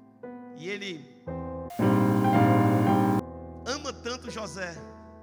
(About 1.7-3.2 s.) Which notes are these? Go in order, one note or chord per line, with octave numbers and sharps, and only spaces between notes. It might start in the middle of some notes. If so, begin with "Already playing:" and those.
Already playing: F5
A#1 G#2 G3 C4
G5
A#1 G#2 G3 C4 F5
A#1 G#2 G3 C4 G5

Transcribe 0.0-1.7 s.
e ele